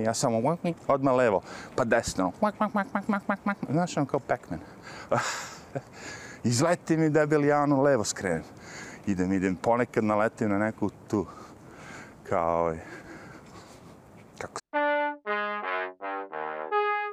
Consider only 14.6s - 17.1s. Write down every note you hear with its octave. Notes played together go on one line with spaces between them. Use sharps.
D4
G#3
F#2
G2
D#2
G#4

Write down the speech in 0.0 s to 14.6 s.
ja samo odmah levo, pa desno. Mak mak mak mak mak Znaš ono kao pac Izleti mi debil, ja ono levo skrenem. Idem, idem, ponekad naletim na neku tu kao ovaj, kako